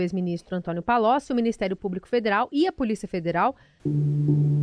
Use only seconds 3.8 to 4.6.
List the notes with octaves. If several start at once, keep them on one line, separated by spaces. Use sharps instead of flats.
D3
D3